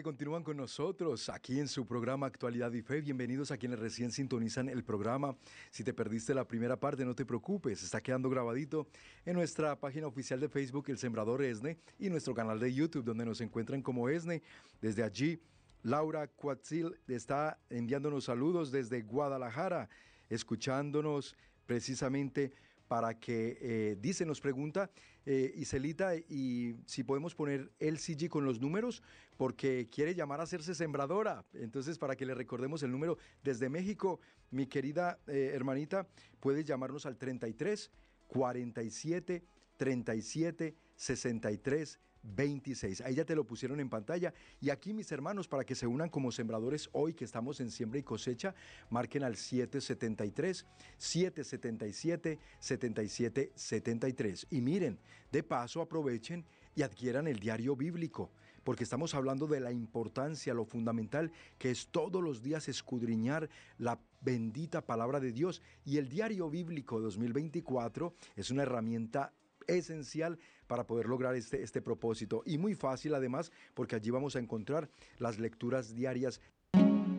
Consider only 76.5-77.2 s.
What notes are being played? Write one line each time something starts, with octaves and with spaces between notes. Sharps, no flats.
F#3 G#3 C#4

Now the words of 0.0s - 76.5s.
continúan con nosotros aquí en su programa Actualidad y Fe. Bienvenidos a quienes recién sintonizan el programa. Si te perdiste la primera parte, no te preocupes, está quedando grabadito en nuestra página oficial de Facebook El Sembrador Esne y nuestro canal de YouTube donde nos encuentran como Esne. Desde allí, Laura Cuatzil está enviándonos saludos desde Guadalajara, escuchándonos precisamente para que, eh, dice, nos pregunta eh, Iselita, y si podemos poner el CG con los números, porque quiere llamar a hacerse sembradora. Entonces, para que le recordemos el número desde México, mi querida eh, hermanita, puede llamarnos al 33 47 37 63 26. Ahí ya te lo pusieron en pantalla. Y aquí, mis hermanos, para que se unan como sembradores hoy que estamos en siembra y cosecha, marquen al 773 777 7773. Y miren, de paso aprovechen y adquieran el diario bíblico, porque estamos hablando de la importancia, lo fundamental que es todos los días escudriñar la bendita palabra de Dios. Y el diario bíblico 2024 es una herramienta esencial para poder lograr este, este propósito. Y muy fácil además, porque allí vamos a encontrar las lecturas diarias